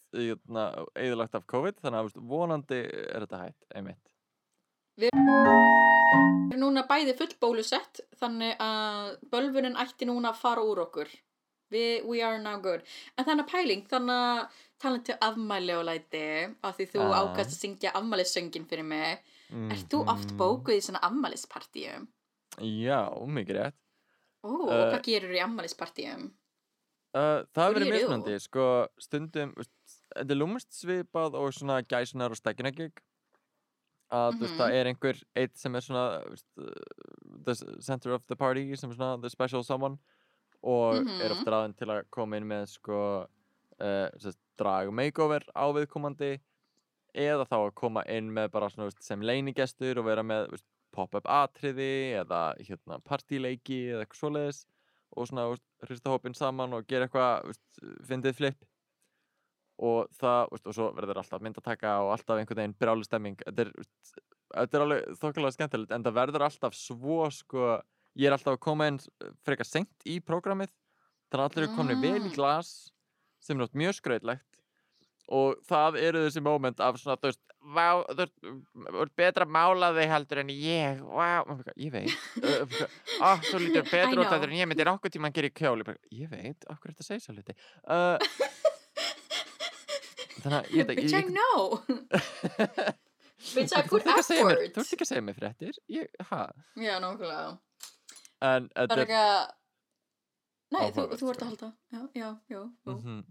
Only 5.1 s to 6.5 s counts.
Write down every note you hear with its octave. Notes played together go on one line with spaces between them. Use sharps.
C#4 G5
A#3 C#5 G#5 C6
A#3 G#4 E5 G#5 A#5
F3 C#4 C6